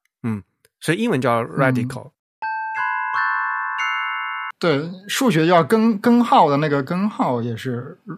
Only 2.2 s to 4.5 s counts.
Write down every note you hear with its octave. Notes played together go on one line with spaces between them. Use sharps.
A5 G6
B5 C6 F#6 G#6 C7 E7
C6 C#6 E6 F#6 G6 A6
E6 F#6 C7 C#7 F7